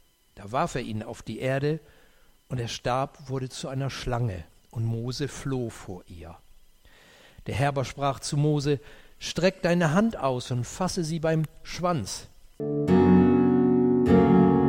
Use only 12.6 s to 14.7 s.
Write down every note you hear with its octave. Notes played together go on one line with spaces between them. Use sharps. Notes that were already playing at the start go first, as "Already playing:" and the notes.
Already playing: D3 A3
F#2 C#3 F#3 B3 D4
D2 C#3 F#3 A#3 C#4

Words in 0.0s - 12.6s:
Da warf er ihn auf die Erde, und der Stab wurde zu einer Schlange, und Mose floh vor ihr. Der Herr aber sprach zu Mose, Streck deine Hand aus und fasse sie beim Schwanz.